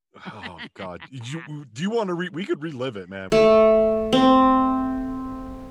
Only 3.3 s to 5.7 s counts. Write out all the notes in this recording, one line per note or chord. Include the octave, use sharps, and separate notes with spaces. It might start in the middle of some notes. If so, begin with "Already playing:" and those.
A3
C4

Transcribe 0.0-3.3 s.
oh god, you, do you want to re- we could relive it, man.